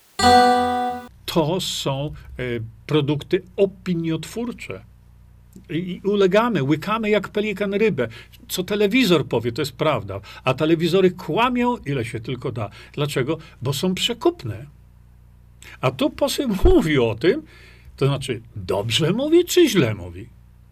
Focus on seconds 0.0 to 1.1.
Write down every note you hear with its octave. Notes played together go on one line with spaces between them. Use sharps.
B3 G4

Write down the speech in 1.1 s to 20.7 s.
to są e, produkty opiniotwórcze. I ulegamy, łykamy jak pelikan rybę. Co telewizor powie, to jest prawda. A telewizory kłamią, ile się tylko da. Dlaczego? Bo są przekupne. A tu poseł mówi o tym, to znaczy dobrze mówi, czy źle mówi?